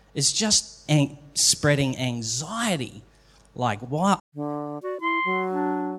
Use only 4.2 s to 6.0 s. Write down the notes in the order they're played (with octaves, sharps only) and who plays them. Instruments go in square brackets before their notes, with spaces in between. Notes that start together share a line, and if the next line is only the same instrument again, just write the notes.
[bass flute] D3
[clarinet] F#4 [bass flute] D5
[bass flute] E4 [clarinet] C6
[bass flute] F#3
[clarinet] D4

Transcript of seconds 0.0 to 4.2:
It's just an- spreading anxiety like,